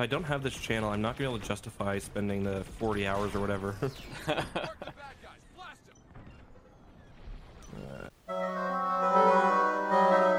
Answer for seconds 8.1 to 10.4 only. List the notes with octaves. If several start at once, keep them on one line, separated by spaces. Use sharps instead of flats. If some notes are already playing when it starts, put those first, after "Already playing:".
F#3 E5
D#5
F#4
C5
C4
F#3 C5
B4
G3
A4
F#4 B4
D#4
G3
F#3 D#5
D#4 E5
E5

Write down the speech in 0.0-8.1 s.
I don't have this channel, I'm not gonna be able to justify spending the 40 hours or whatever. Mark the bad guys. Blast them.